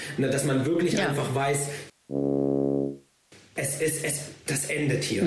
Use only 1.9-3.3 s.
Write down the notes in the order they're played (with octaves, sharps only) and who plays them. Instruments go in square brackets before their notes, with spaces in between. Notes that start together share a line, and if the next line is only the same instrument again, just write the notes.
[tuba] C#2